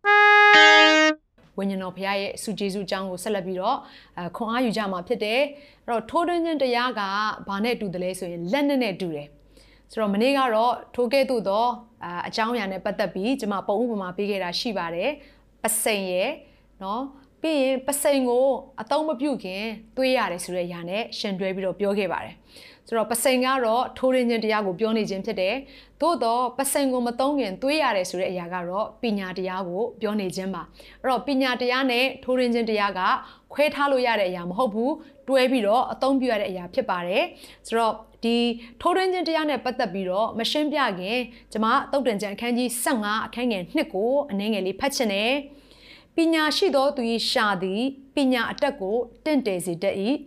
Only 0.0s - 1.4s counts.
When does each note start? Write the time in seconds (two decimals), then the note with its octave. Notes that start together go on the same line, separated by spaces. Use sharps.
0.06 G#4
0.54 D#4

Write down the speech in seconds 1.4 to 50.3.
ဝိညာဉ်တော်ဘုရားရဲ့စုကျေးဇူးအကြောင်းကိုဆက်လက်ပြီးတော့အဲခွန်အားယူကြမှာဖြစ်တယ်အဲ့တော့ထိုးတွင်းခြင်းတရားကဘာနဲ့တူတယ်လဲဆိုရင်လက်နဲ့နဲ့တူတယ်ဆိုတော့မနေ့ကတော့ထိုးကဲ့သို့သောအအကြောင်းအရာနဲ့ပတ်သက်ပြီးကျမပုံဥပမာပေးခဲ့တာရှိပါတယ်ပစိန်ရဲ့နော်ပြီးရင်ပစိန်ကိုအသုံးမပြုခင်သွေးရတယ်ဆိုတဲ့အရာနဲ့ရှင်တွဲပြီးတော့ပြောခဲ့ပါတယ်ဆိုတော့ပစိန်ကတော့ထိုးရင်းချင်းတရားကိုပြောနေခြင်းဖြစ်တယ်။သို့တော့ပစိန်ကိုမသုံးခင်သွေးရတယ်ဆိုတဲ့အရာကတော့ပညာတရားကိုပြောနေခြင်းပါ။အဲ့တော့ပညာတရားနဲ့ထိုးရင်းချင်းတရားကခွဲထားလို့ရတဲ့အရာမဟုတ်ဘူး။တွဲပြီးတော့အသုံးပြုရတဲ့အရာဖြစ်ပါတယ်။ဆိုတော့ဒီထိုးရင်းချင်းတရားနဲ့ပတ်သက်ပြီးတော့မရှင်းပြခင် ကျွန်မတုတ်တန်ကြံအခန်းကြီး15အခန်းငယ်2ကိုအနည်းငယ်လေးဖတ်ချင်တယ်။ ပညာရှိသောသူ၏ရှာသည်ပညာအတက်ကိုတင့်တယ်စေတတ်၏